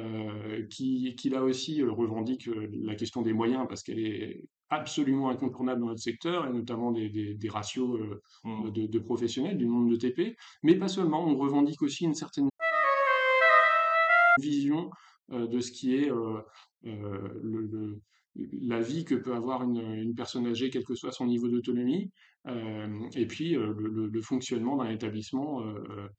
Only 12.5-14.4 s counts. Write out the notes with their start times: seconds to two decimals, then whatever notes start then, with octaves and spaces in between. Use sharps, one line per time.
12.61 E5
12.72 D#5
12.84 C#5
12.95 C#5
13.06 C5
13.41 E5
13.50 D#5
13.60 E5
14.09 F5